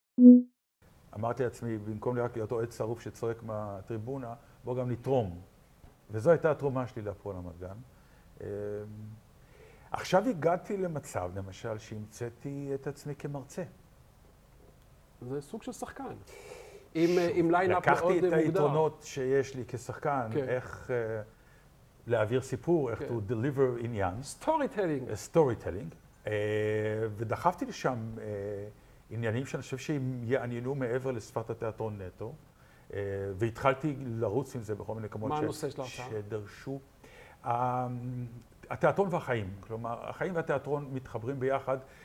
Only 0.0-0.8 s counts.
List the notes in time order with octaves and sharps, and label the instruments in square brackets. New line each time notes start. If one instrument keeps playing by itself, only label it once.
[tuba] B3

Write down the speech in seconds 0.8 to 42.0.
אמרתי לעצמי, במקום רק להיות אוהד שרוף שצועק מהטריבונה, בוא גם נתרום. וזו הייתה התרומה שלי להפועל רמת גן. עכשיו הגעתי למצב, למשל, שהמצאתי את עצמי כמרצה. זה סוג של שחקן. עם, אה, עם line-up מאוד לקחתי אה, את מוגדר. היתרונות שיש לי כשחקן, כן. איך אה, להעביר סיפור, איך כן. to deliver עניין, storytelling. storytelling, ודחפתי לשם אה, עניינים שאני חושב שהם יעניינו מעבר לשפת התיאטרון נטו, אה, והתחלתי לרוץ עם זה בכל מיני מקומות מה הנושא של ההרצאה? שדרשו. התיאטרון והחיים, כלומר, החיים והתיאטרון מתחברים ביחד,